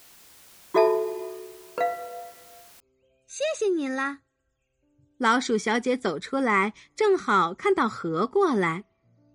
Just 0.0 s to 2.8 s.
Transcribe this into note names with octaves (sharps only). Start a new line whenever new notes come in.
F4 F#4 A4 E5 G#5 A5
B4 F5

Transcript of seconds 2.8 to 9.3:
谢谢你了。”老鼠小姐走出来，正好看到河过来。